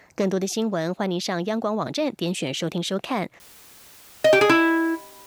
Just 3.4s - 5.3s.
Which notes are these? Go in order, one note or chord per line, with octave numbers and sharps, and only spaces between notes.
D#5
G4
G#4
E4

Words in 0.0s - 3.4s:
更多的新闻，欢迎上央广网站点选收听收看。